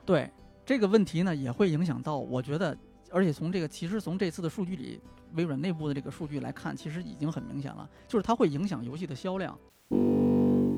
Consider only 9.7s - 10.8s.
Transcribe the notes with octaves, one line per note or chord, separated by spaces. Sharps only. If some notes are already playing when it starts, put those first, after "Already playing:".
G1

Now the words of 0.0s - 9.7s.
对这个问题呢，也会影响到，我觉得，而且从这个其实从这次的数据里，微软内部的这个数据来看，其实已经很明显了，就是它会影响游戏的销量。